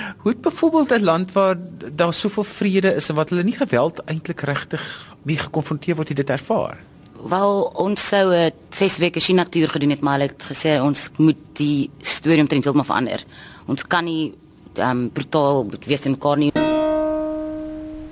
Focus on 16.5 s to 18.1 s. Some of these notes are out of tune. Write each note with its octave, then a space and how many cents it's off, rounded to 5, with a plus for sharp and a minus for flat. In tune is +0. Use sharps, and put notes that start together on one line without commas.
D#4 -5 F#4 +0 E5 +0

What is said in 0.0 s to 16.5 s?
Hoe het byvoorbeeld 'n land waar daar soveel vrede is en wat hulle nie geweld eintlik regtig mee gekonfronteer word, dit ervaar? Wel ons sou 'n 6 weke China toer gedoen het, maar hulle het gesê ons moet die storie omtrent heeltemal verander. Ons kan nie um brutaal wees in mekaar nie.